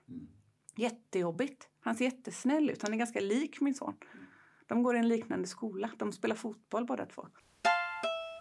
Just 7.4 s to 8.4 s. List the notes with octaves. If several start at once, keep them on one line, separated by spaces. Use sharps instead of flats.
F5 A5 C6
E5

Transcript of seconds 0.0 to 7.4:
Mm. Jättejobbigt. Han ser jättesnäll ut. Han är ganska lik min son. De går i en liknande skola. De spelar fotboll båda två.